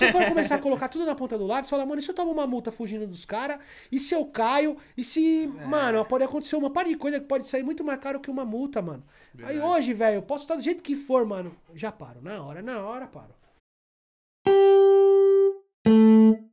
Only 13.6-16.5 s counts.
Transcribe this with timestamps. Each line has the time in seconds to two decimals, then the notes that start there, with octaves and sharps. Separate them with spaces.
14.47 G4
15.86 A3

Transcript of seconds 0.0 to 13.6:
você for começar a colocar tudo na ponta do lado, você fala, mano, e se eu tomo uma multa fugindo dos caras? E se eu caio? E se, É. mano, pode acontecer uma par de coisa que pode sair muito mais caro que uma multa, mano. Aí hoje, velho, eu posso estar do jeito que for, mano. Já paro, na hora, na hora paro.